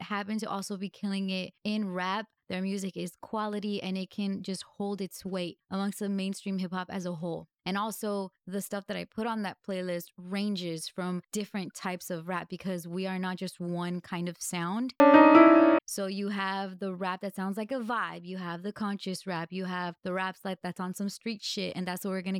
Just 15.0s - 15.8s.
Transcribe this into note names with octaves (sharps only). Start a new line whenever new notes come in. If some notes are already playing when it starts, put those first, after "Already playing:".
Already playing: C#4 D4
D#4
E4